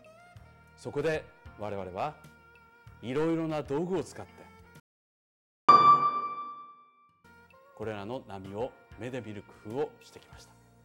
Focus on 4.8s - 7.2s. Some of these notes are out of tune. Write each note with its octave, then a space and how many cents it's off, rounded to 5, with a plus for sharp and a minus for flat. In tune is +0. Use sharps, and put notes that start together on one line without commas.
D6 -10